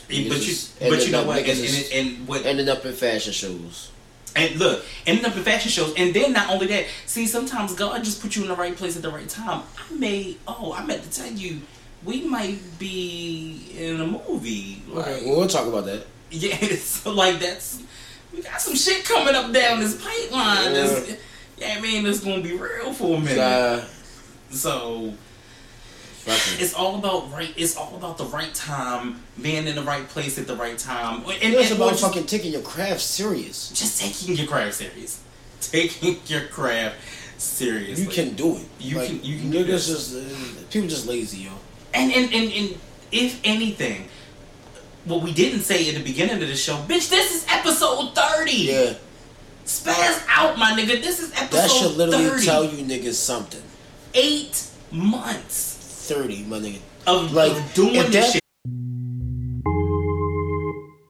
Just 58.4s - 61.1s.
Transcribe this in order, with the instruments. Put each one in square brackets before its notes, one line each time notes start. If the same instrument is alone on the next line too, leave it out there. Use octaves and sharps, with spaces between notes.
[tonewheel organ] B2
[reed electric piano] C#2
[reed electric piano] F2 [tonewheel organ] D#3 G#4 C6